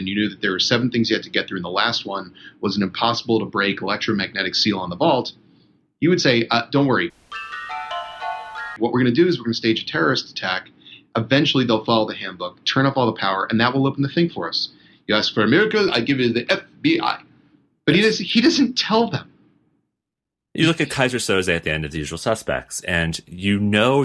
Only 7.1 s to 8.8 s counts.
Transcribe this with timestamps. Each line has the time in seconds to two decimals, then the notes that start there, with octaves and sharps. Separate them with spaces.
7.32 D6 E6 G6 A6 E7 F7
7.52 D#6 F#6 A#6
7.69 F#5 A5 E6 D7
7.91 D#5 F5 C6 F#6 F#7 G7
8.20 F5 F#5 A5 C#6 F#6
8.55 D#6 F6 G#6 A#6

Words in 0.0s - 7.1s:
and you knew that there were seven things you had to get through and the last one was an impossible to break electromagnetic seal on the vault, you would say, uh, "Don't worry.